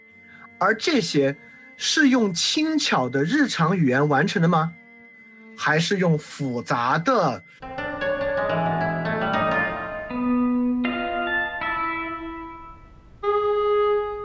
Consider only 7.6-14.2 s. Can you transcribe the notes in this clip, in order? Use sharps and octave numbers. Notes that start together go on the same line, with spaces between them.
C4
D4
C#5
D4
G#3
E3
B2
E4
A3
G3
D#4
F4
B3
F4 D#5 F5
A5
E4 E5
G#4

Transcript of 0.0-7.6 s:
而这些是用轻巧的日常语言完成的吗？还是用复杂的